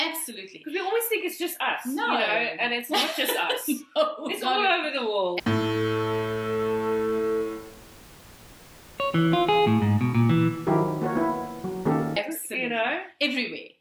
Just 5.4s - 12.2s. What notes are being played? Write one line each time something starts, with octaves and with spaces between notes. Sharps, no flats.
A2 A3 A4
C#5
E3
F4
G#4
A2
G#2
B2
A#2
E3
D#3 F3 F#3 E4 G4 A#4
A#3 F#4 A#4 C#5
B3 E4
F#3
D#3 A#3 C#4 G4 A4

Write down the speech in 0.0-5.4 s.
Absolutely. Because we always think it's just us. No. You know, and it's not just us. No, It's all over the world.